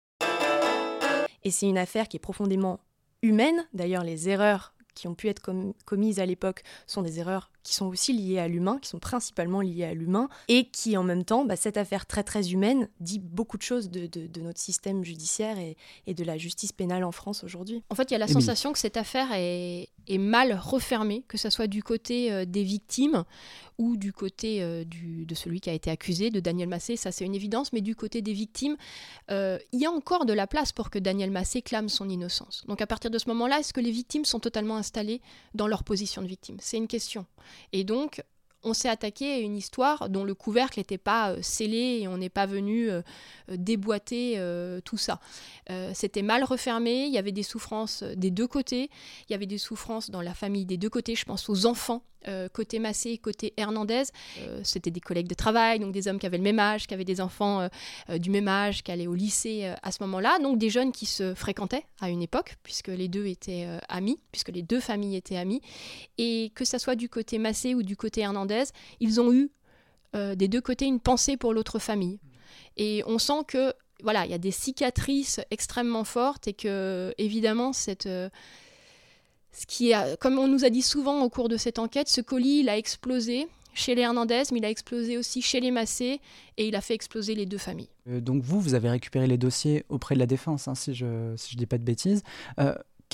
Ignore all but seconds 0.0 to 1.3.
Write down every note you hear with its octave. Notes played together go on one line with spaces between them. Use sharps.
E3 F3 A3 E4
D3 F3 D4 E4
A3 B3 C#4 E4
D#3 E3 C#4 D4